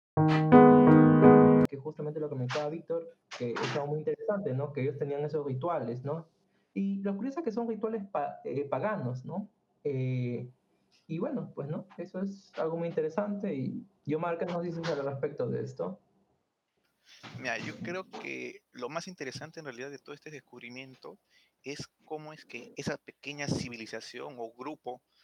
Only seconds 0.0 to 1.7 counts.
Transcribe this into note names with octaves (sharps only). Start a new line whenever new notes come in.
D#3
G#3 B3
D#3
G#3 B3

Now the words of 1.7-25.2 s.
Que justamente lo que me comentaba Víctor, que es algo muy interesante, ¿no? Que ellos tenían esos rituales, ¿no? Y lo curioso es que son rituales eh, paganos, ¿no? Eh, y bueno, pues, ¿no? Eso es algo muy interesante y yo, Marca, nos dices al respecto de esto. Mira, yo creo que lo más interesante en realidad de todo este descubrimiento es cómo es que esa pequeña civilización o grupo